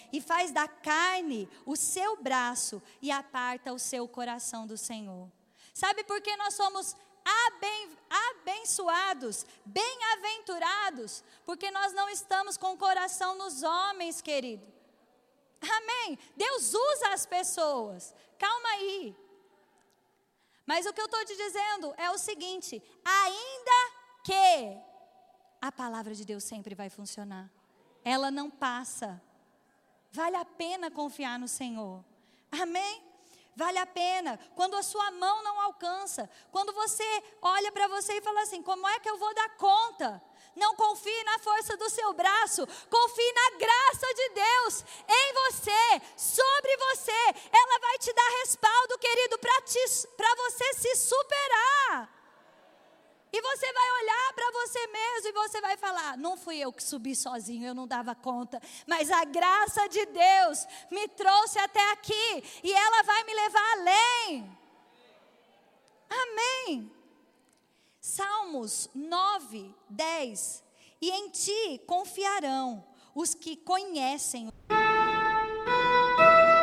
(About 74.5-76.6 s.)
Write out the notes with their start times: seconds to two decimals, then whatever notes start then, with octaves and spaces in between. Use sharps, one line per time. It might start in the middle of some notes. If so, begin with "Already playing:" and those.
74.70 A4
75.67 B4
76.18 E5